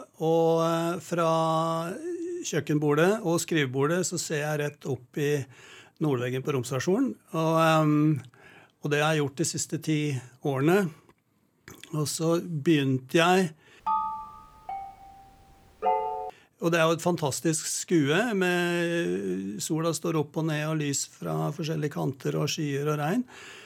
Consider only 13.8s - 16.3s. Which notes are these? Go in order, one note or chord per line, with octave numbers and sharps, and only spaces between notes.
A5 D6 D#6
G5
A4 A#4 C5 F#5 A5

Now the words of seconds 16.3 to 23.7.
og det er jo et fantastisk skue. med Sola står opp og ned, og lys fra forskjellige kanter, og skyer og regn.